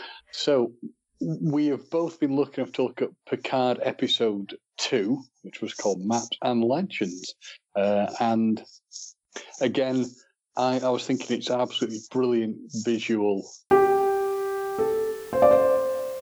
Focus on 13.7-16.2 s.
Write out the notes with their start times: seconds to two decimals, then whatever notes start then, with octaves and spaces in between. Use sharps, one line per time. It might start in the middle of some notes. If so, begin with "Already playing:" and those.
13.71 G4
14.78 A4
15.33 C5
15.42 D5
15.51 C5